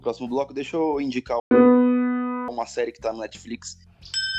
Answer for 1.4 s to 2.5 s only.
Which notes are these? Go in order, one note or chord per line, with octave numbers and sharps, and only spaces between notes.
B3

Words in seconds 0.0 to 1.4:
próximo bloco, deixa eu indicar